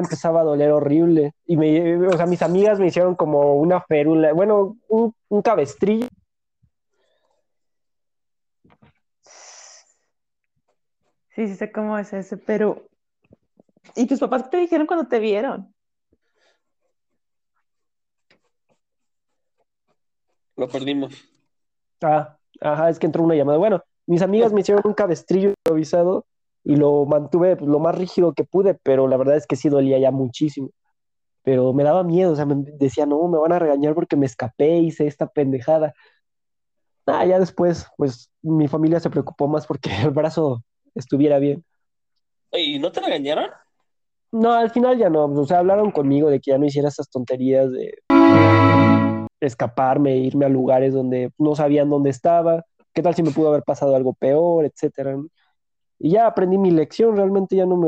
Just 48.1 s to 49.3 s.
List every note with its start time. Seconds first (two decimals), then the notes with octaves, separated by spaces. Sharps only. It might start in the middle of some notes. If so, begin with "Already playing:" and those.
Already playing: C#4 E4
48.29 G#2 D#3
48.65 A2 E3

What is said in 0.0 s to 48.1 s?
empezaba a doler horrible. Y me, o sea, mis amigas me hicieron como una férula, bueno, un, un cabestrillo. Sí, sí sé cómo es ese, pero... ¿Y tus papás qué te dijeron cuando te vieron? lo perdimos. Ah, ajá, es que entró una llamada. Bueno, mis amigas me hicieron un cabestrillo improvisado y lo mantuve pues, lo más rígido que pude, pero la verdad es que sí dolía ya muchísimo. Pero me daba miedo, o sea, me decía, no, me van a regañar porque me escapé, hice esta pendejada. Ah, ya después, pues mi familia se preocupó más porque el brazo estuviera bien. ¿y no te regañaron? No, al final ya no, o sea, hablaron conmigo de que ya no hiciera esas tonterías de